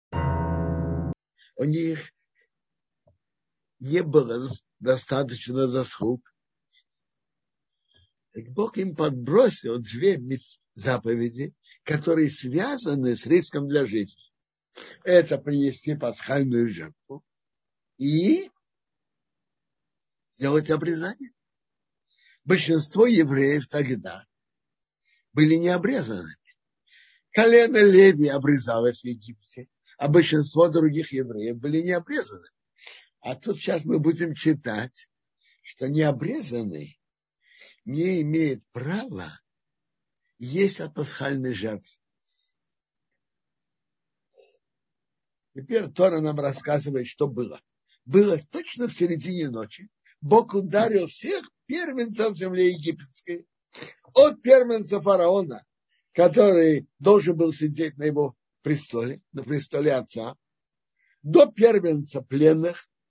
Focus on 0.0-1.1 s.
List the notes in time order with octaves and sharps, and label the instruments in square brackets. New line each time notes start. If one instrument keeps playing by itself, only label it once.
[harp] F1 E2 C#3 A#5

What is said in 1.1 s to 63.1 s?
у них не было достаточно заслуг. Так Бог им подбросил две заповеди, которые связаны с риском для жизни. Это принести пасхальную жертву и сделать обрезание большинство евреев тогда были не обрезаны. Колено Леви обрезалось в Египте, а большинство других евреев были не обрезаны. А тут сейчас мы будем читать, что необрезанный не имеет права есть от пасхальной жертвы. Теперь Тора нам рассказывает, что было. Было точно в середине ночи. Бог ударил всех первенцев земли египетской, от первенца фараона, который должен был сидеть на его престоле, на престоле отца, до первенца пленных,